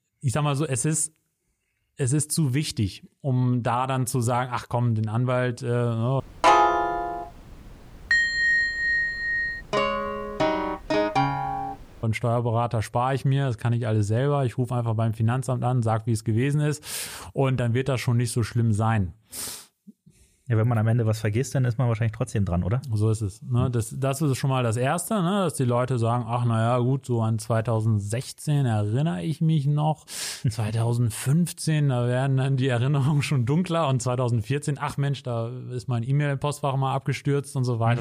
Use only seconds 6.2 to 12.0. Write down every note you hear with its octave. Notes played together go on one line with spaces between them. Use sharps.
E3 F3 F4 G#4
A#6
G#3 C#5
F#3 G3 D#4
G#3 D#4
C#3 G5